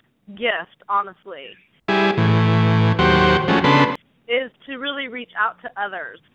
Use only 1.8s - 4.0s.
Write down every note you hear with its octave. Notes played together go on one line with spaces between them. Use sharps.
G3 E4 G#4
A2 E3
D#2 F#3 G4 C5 F#5
F3 G#3 A3 C#4 F#4
C#3 B3 D4 A4 B5 C6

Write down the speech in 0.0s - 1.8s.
gift, honestly,